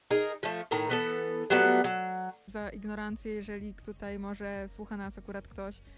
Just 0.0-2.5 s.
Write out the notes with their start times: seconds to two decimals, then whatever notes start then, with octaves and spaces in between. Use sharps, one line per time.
0.11 D#4 G#4 A#4
0.43 F3 A3
0.71 A2 D#3 A#5
0.89 E3 B3 A4
1.50 F#3 G3 A3 B3
1.84 F#3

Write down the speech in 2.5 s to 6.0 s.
za ignorancję, jeżeli tutaj może słucha nas akurat ktoś,